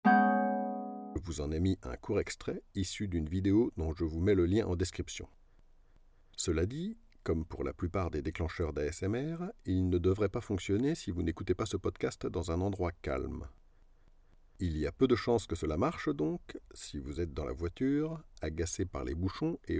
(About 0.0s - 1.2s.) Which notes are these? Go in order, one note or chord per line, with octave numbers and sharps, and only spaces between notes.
G#3 B3 C#4 F#5 G6